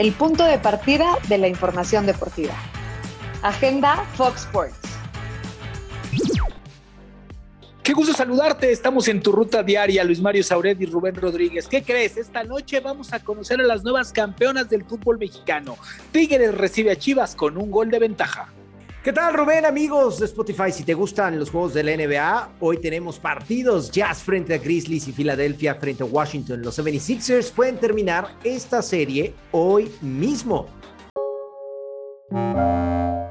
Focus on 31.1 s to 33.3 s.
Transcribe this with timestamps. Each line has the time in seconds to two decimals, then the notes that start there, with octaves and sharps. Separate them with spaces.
31.16 G#4 C#5
32.31 A#2 G3
32.54 F2 D5 F5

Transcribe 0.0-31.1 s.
el punto de partida de la información deportiva. Agenda Fox Sports. Qué gusto saludarte. Estamos en tu ruta diaria, Luis Mario Sauret y Rubén Rodríguez. ¿Qué crees? Esta noche vamos a conocer a las nuevas campeonas del fútbol mexicano. Tigres recibe a Chivas con un gol de ventaja. ¿Qué tal, Rubén, amigos de Spotify? Si te gustan los juegos de la NBA, hoy tenemos partidos. Jazz frente a Grizzlies y Filadelfia frente a Washington. Los 76ers pueden terminar esta serie hoy mismo.